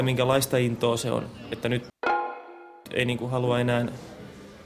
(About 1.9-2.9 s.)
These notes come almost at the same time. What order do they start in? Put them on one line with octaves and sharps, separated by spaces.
B4 F4 G#5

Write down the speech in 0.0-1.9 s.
minkälaista intoa se on. Että nyt